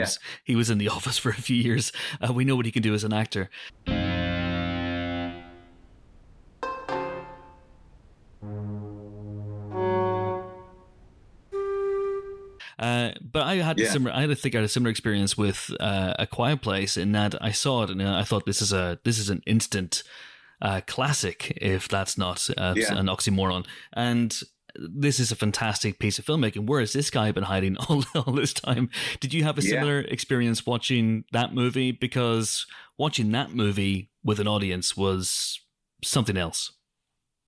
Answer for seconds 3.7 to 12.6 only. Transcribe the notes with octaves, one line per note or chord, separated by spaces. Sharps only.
B1 F#2 F3 C4 D#4 F4
C5
C#3 F3 F#4 G4 C5
G#2
F#3
G4